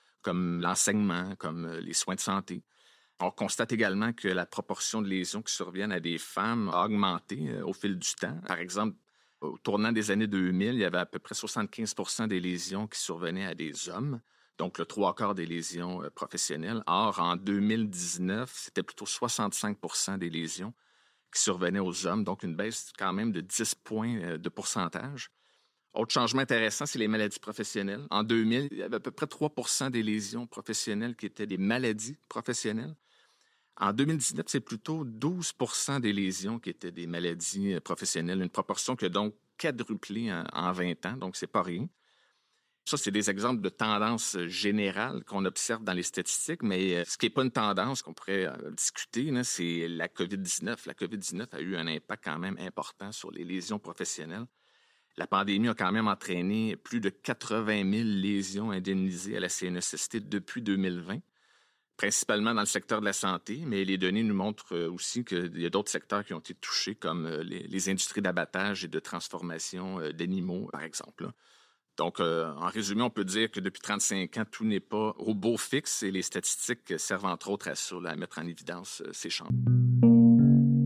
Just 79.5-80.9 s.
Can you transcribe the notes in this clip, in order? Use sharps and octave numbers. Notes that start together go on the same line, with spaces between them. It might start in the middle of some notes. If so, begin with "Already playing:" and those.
Already playing: B2 G3
B2
A#3
C#3